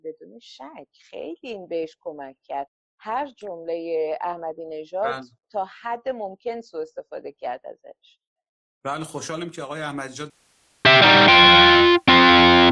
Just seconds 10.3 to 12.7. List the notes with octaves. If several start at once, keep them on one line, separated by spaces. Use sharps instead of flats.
G4 E5
G3 D#4
F4 G5
C4 F4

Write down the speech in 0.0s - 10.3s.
بدون شک خیلی این بهش کمک کرد. هر جمله احمدی نژاد تا حد ممکن سوء استفاده کرد ازش. بله خوشحالم که آقای احمدی نژاد